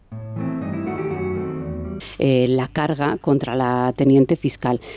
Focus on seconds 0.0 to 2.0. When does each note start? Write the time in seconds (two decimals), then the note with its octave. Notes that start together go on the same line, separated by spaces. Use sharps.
0.12 A2
0.36 E3 A3 C4
0.61 G2 D#4
0.73 E4
0.86 D#3 A3 F#4
0.98 G4
1.10 F#2 F#4
1.35 D#3 A3 C4
1.60 E2
1.84 G3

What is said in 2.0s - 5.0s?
eh, la carga contra la teniente fiscal.